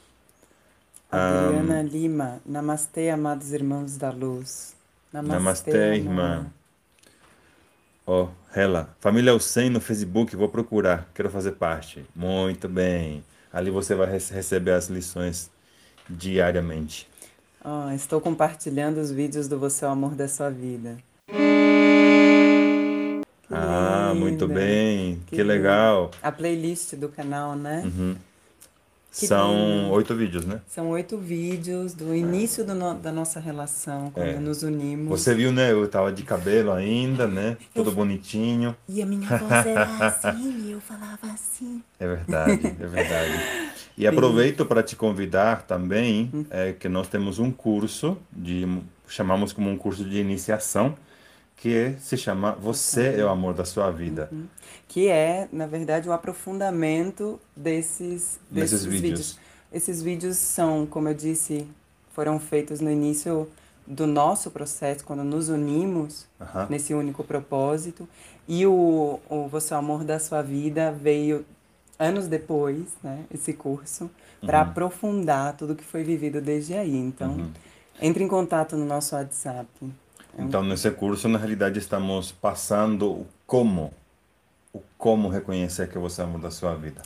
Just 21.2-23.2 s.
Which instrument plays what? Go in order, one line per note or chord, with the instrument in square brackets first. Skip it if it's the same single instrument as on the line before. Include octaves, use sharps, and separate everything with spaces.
[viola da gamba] G#3 D4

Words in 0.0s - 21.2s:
Adriana Lima, Namastê, amados irmãos da luz. Namastê, amor. irmã. Ó, Hela, Família Usen no Facebook, vou procurar, quero fazer parte. Muito bem. Ali você vai rece- receber as lições diariamente. Ó, estou compartilhando os vídeos do Você é o Amor da Sua Vida.